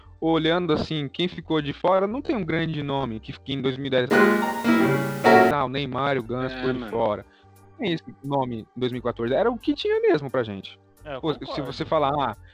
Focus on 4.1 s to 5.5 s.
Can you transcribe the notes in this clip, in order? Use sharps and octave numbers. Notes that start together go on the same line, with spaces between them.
G#3 A#3 F4 G4 F#6
A#5
A#3 E4
C#3 G3
A#2 C#4 F#4 A4 A#4 E5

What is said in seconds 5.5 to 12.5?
Ah, o Neymar, o Gans É, ficou de mano. fora. Não tem esse nome em 2014. Era o que tinha mesmo pra gente. É, Pô, se você falar, ah,